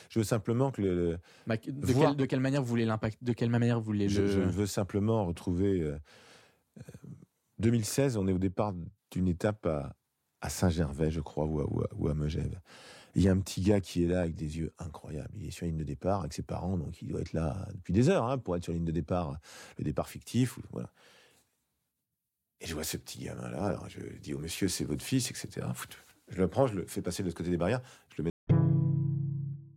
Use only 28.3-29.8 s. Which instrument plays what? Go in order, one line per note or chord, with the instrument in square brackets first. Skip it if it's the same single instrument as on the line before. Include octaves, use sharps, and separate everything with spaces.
[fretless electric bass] G#2 C#3 E3